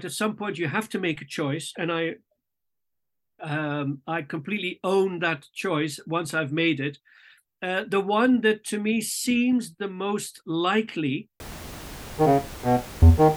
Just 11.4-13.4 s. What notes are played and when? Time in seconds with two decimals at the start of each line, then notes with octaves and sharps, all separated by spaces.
12.19 D#3
12.26 C#3
12.64 B2
13.02 E2
13.19 D#3